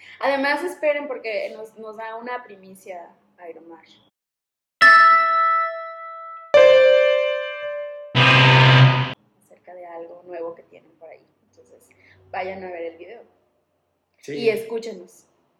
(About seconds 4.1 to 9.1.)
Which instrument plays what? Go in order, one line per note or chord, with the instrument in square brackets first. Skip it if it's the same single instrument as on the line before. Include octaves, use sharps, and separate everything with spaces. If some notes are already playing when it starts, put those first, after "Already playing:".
[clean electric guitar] E5 [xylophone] A6
[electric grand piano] C5 D5
[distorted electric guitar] C3 B3